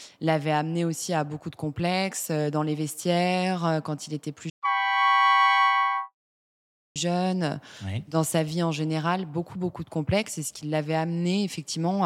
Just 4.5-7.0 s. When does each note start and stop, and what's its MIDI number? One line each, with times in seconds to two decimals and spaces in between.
4.65 6.02 79
4.65 6.02 83
4.65 6.02 85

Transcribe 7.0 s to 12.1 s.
jeune, dans sa vie en général, beaucoup, beaucoup de complexes, et ce qui l'avait amené, effectivement,